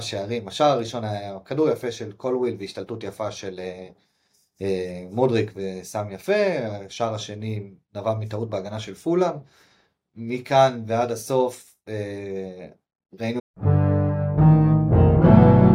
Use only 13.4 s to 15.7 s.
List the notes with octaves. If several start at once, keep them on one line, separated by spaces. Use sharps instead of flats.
G2 D3
A1 D#3
F1 A#1 F2 D#3
G1 B2 E3 F#3 A3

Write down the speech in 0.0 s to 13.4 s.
השערים, השער הראשון היה כדור יפה של קולוויל והשתלטות יפה של אה, אה, מודריק ושם יפה, השער השני נבע מטעות בהגנה של פולאם. מכאן ועד הסוף אה, ראינו